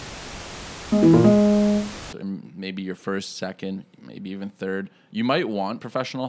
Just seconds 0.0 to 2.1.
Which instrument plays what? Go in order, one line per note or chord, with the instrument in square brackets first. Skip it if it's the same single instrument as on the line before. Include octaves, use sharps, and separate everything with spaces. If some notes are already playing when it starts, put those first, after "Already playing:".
[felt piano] G#3
E3
A#2
G#3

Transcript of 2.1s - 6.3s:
or maybe your first, second, maybe even third, you might want professional